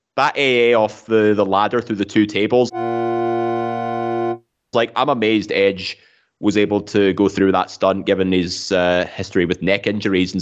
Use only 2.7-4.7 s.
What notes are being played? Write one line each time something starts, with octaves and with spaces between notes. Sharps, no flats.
A#2 F4 F#5